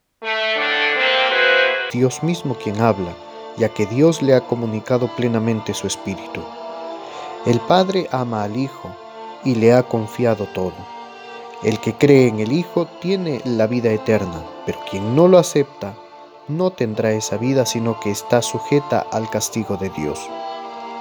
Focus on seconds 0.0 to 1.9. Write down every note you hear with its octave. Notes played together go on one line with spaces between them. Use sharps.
A3
A2 D3 D4
C3 A#3 C4
A#3 E4 F#4 G#4 B4 C5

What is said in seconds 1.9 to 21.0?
Dios mismo quien habla, ya que Dios le ha comunicado plenamente su espíritu. El Padre ama al Hijo y le ha confiado todo. El que cree en el Hijo tiene la vida eterna, pero quien no lo acepta no tendrá esa vida, sino que está sujeta al castigo de Dios.